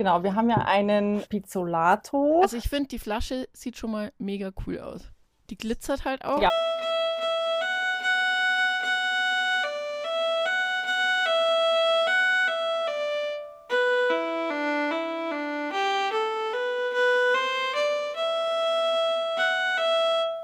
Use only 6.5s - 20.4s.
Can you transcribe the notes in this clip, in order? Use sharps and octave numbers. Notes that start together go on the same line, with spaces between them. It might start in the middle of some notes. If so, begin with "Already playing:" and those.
Already playing: E5
E5
E5
F#5
F#5
F#5
D5
E5
F#5
F#5
E5
F#5
E5
D5
B4
E4
D4
E4
D4
G4
A4
B4
B4
C5
D5
E5
F#5
E5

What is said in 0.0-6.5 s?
Genau, wir haben ja einen Pizzolato. Also ich finde, die Flasche sieht schon mal mega cool aus. Die glitzert halt auch, Ja.